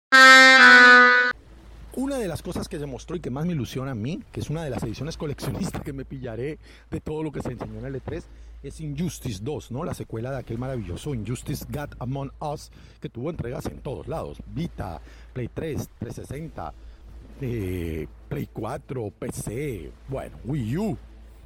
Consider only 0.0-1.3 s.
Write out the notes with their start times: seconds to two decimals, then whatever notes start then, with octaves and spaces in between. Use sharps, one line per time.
0.13 C4
0.58 B3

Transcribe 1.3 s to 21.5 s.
Una de las cosas que se mostró y que más me ilusiona a mí, que es una de las ediciones coleccionistas que me pillaré de todo lo que se enseñó en el E3, es Injustice 2, ¿no? La secuela de aquel maravilloso Injustice God Among Us, que tuvo entregas en todos lados. Vita, Play 3, 360, eh, Play 4, PC, bueno, Wii U.